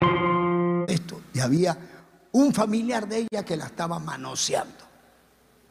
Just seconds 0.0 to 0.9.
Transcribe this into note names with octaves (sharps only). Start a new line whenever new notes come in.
F3 C6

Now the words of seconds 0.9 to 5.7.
esto. Y había un familiar de ella que la estaba manoseando.